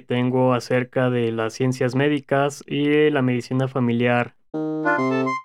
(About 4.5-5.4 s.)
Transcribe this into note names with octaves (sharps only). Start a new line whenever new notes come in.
D#3
D4 F4
C3 C6
A4 A5
C6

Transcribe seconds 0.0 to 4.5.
tengo acerca de las ciencias médicas y la medicina familiar